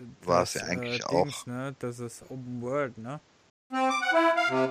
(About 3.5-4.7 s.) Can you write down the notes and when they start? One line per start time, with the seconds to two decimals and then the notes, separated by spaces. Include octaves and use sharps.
3.73 C4
3.90 D6
4.01 F#5
4.13 E4
4.36 F5
4.49 C3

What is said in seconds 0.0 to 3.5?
war es ja eigentlich äh, auch. Dings, ne? Das ist Open World, ne?